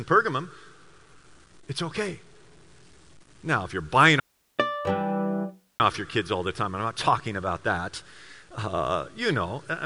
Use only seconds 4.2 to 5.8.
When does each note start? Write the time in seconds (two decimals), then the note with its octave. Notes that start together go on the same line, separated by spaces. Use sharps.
4.60 D5
4.85 E3 G3 D4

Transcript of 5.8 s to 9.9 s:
off your kids all the time, I'm not talking about that. Uh, you know, I